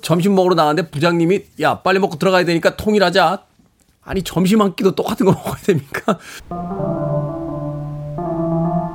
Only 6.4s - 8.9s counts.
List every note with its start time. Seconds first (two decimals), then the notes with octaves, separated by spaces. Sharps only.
6.51 F3
6.71 G3
6.79 D3
6.84 E3
6.97 D3
7.09 D3
7.29 E3
7.48 D3
8.18 F3
8.26 E3
8.39 E3
8.52 E3
8.64 F3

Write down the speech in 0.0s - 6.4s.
점심 먹으러 나갔는데 부장님이 야 빨리 먹고 들어가야 되니까 통일하자. 아니 점심 한 끼도 똑같은 거 먹어야 됩니까?